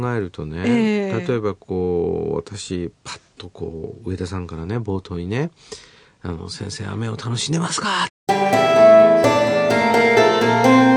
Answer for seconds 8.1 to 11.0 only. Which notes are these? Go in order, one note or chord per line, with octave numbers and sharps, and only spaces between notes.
D3 G3 G4
E2 E4 E5
A3
E2
A3 D4 D5
E2
A3 A#3 A#4
A3 A#3 A#4
F3 A3 A4
A#2 A#3 A#4
A#2 C4 C5